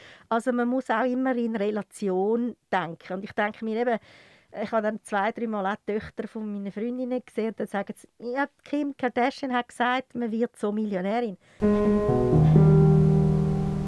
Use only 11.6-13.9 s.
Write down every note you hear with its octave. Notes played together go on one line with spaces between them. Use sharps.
G#3
G#3
B2
D#2
G3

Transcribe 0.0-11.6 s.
Also man muss auch immer in Relation denken. Und ich denke mir eben, ich habe dann zwei, drei Mal auch die Töchter von meinen Freundinnen gesehen, dann sagen sie, ja, Kim Kardashian hat gesagt, man wird so Millionärin.